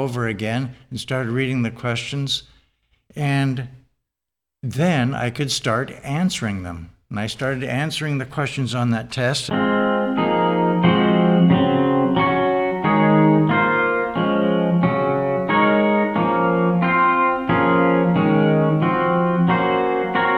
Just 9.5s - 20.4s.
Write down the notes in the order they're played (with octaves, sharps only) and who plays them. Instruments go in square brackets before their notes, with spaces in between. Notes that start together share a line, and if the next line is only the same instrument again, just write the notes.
[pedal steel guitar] G#3 C4 F4
F3 A#3 D#4 G#4
F3 G#3 C4 F#4 C5
C#3 F#3 C4
F#3 C#4 F#4 C#5
D#3 G#3 D#4 G#4 C#5
A#3 F4 C5
F3 G#3 C#4
C#3 F#3 C#4
G#3 D#4 A#4 C#5
F3 A#3 C#4
C4 F4 C5
F3 A#3 C#4 F4 G#4
D#3 G#3 C#4
F3 C4 F#4
F#3 A#3 C#4 F#4 C5
C4 F#4 A#4 C#5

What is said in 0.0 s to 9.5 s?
over again and started reading the questions. And then I could start answering them. And I started answering the questions on that test,